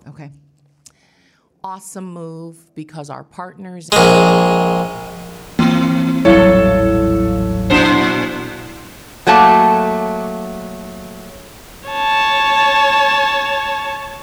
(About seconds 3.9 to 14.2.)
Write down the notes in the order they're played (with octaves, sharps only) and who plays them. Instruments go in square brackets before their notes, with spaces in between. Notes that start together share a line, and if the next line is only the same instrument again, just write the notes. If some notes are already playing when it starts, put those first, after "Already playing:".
[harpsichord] A#1 G#3
[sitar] E3 [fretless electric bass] A#3 C4
[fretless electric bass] D#1 A1 G3 [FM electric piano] F#3 E4 F5 [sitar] A4 [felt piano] C#5
[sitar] A#2 D4 C5
[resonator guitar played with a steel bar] F#3 A3 A#3 A5
[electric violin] C#5 A5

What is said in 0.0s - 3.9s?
Okay. Awesome move because our partners